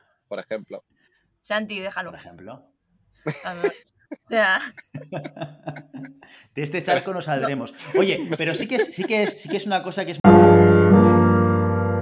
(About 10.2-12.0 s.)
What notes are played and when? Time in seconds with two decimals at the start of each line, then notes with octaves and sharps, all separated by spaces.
10.24 G2 F3 G#3 F5
10.90 G2 F3 A#3